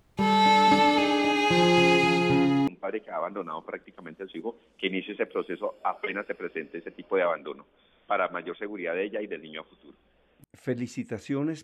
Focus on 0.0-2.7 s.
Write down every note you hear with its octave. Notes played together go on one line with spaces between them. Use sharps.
G3 A4
D4
D4
D#4 G#4
D#4
F3
C#3
F3
C#3